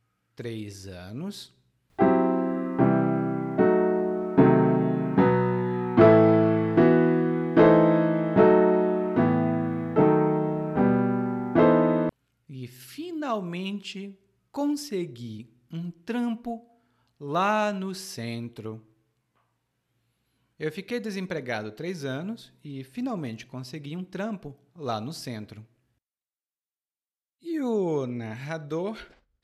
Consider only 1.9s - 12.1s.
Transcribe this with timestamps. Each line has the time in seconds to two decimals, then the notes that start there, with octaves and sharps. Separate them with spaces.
1.99 F#3 C4 E4 G4
2.79 C3 E3 G3
3.58 F#3 A3 D#4 F#4
4.38 C3 D#3 F#3 A3
5.18 B2 F#3 B3
5.97 A2 E3 A3 E4 A4
6.77 E3 B3 F#4
7.57 E3 A3 D#4 A4 C5
8.36 F#3 A3 D#4 F#4 A4
9.16 A2 E3 B3
9.96 D#3 F#3 A3 D#4 A4
10.75 B2 G3 B3
11.55 E3 B3 D#4 A4 C5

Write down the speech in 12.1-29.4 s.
e finalmente consegui um trampo lá no centro. Eu fiquei desempregado três anos e finalmente consegui um trampo lá no centro. E o narrador